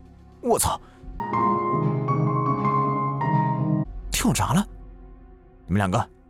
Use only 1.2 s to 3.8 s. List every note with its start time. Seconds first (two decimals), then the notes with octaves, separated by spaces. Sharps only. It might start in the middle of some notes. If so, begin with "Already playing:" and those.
Already playing: A#2 G#3 A#5
1.32 A#2 G#3 C6
1.70 C3 D#3 G#3
2.08 C3 D#3 G#3 C#6
2.27 C6
2.46 C#3 G#3 C#6
2.65 C6
2.84 C#3 G#3
3.20 C3 D#3 G3 A#5
3.58 C3 D#3 G3